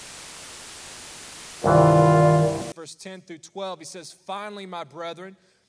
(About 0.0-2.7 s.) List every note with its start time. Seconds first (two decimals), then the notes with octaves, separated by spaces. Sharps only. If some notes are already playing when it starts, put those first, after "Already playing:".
1.64 C2 G2 D#3 E3 F4 D5